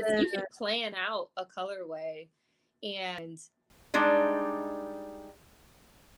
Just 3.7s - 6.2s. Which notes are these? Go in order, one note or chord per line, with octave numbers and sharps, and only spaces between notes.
G3 G#3 D4 D#4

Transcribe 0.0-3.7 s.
you can plan out a colorway and